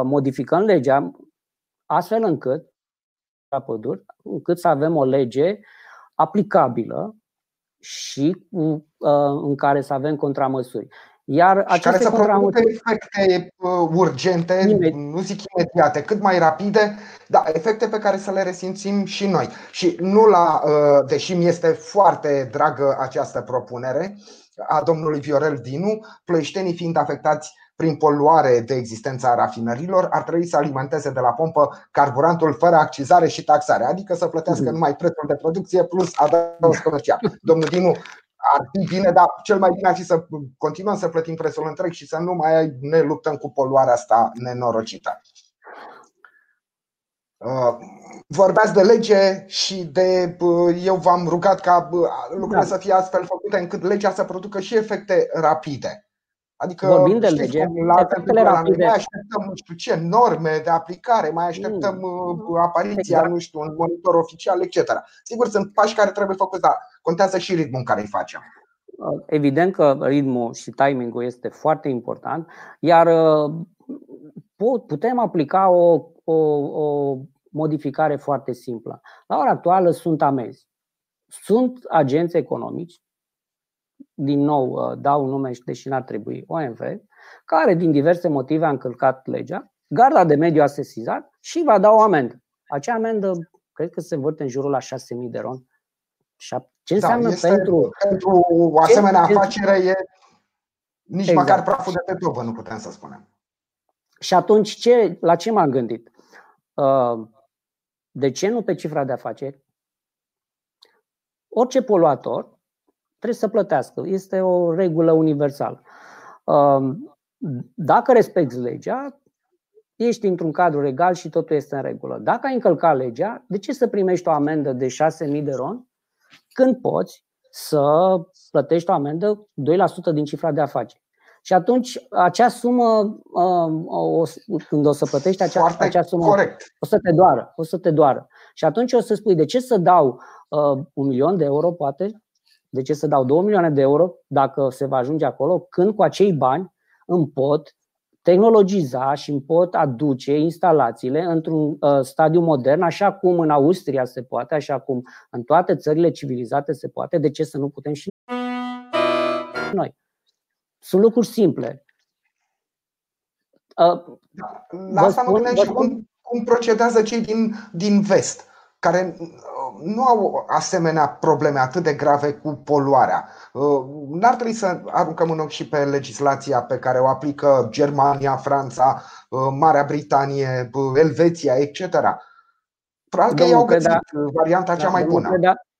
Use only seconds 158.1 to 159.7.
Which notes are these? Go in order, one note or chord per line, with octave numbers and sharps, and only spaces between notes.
B3
B2 D4 E4 F4 D#5
D#2 B2 F5